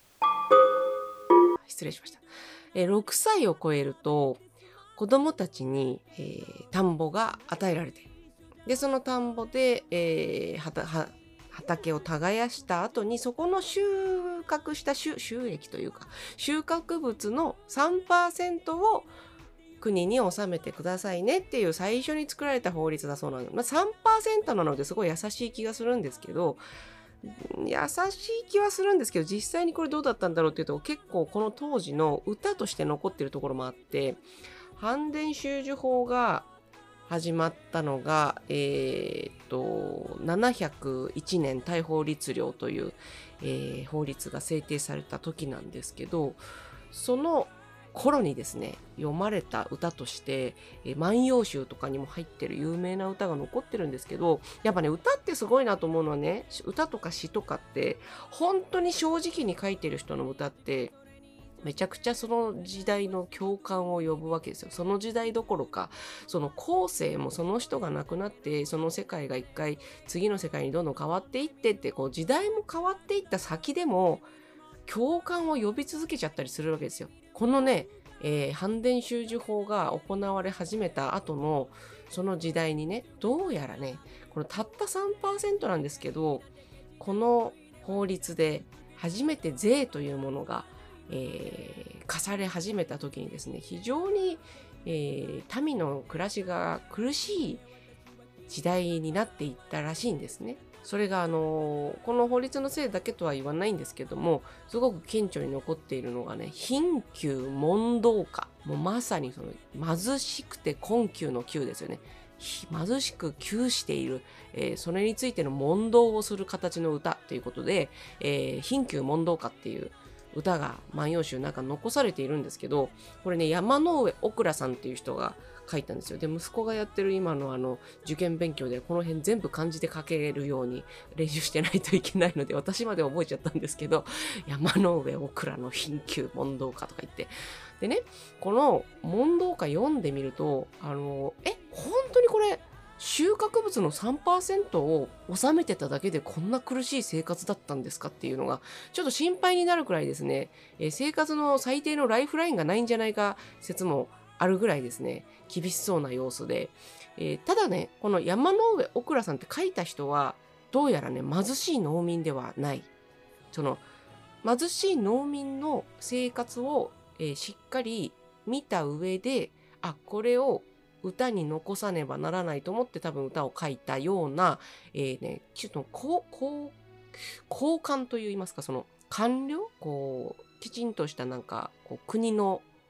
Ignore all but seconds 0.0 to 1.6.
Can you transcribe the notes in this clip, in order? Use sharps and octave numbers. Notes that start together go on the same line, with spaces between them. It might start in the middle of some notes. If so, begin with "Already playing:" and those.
A5 D6
G#4 C5 D#6
F4 G#4